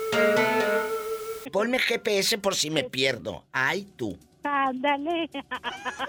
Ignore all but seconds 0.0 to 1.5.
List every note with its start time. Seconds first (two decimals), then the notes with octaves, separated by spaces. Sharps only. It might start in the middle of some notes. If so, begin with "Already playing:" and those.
Already playing: A4
0.12 G#3 A#3
0.36 A3 B3
0.60 G#3 A#3